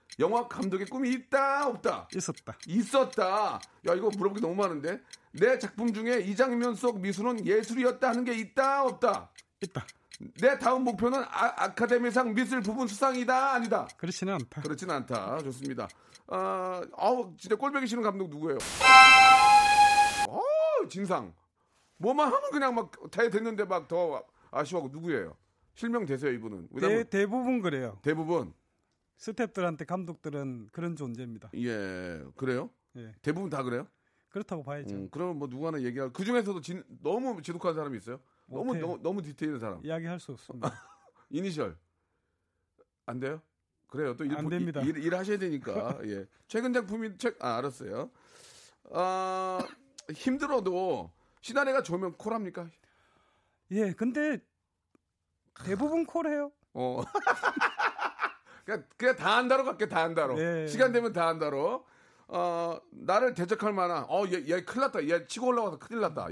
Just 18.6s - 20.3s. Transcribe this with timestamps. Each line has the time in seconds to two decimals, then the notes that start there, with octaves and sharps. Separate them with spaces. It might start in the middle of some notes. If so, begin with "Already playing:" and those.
18.83 G5 C6 E6
19.36 G#5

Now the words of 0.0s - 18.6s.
영화 감독의 꿈이 있다, 없다? 있었다. 있었다. 야, 이거 물어보기 너무 많은데. 내 작품 중에 이 장면 속 미술은 예술이었다 하는 게 있다, 없다? 있다. 내 다음 목표는 아카데미상 미술 부분 수상이다, 아니다? 그렇지는 않다. 그렇진 않다. 좋습니다. 아, 아우, 진짜 꼴보기 싫은 감독 누구예요?